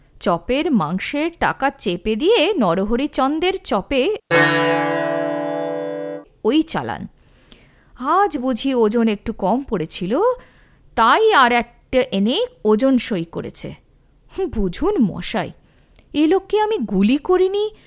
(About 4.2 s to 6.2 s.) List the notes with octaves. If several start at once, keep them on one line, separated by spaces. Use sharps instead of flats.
D3 E3